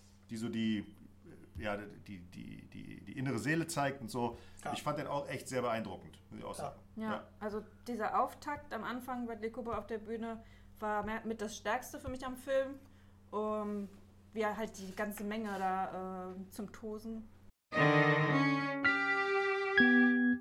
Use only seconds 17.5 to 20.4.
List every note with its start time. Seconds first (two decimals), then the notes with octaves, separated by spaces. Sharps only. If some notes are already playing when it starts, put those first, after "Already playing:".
17.73 D3 D#3 D#5
18.30 C#4
18.85 G4 F6 B6
19.78 B3 G#6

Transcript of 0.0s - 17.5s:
die so die, ja, die, die, die, die innere Seele zeigt und so. Ja. Ich fand den auch echt sehr beeindruckend, muss ich auch sagen. Ja. ja, also dieser Auftakt am Anfang bei Cooper auf der Bühne war mit das Stärkste für mich am Film. Um, wie er halt die ganze Menge da äh, zum Tosen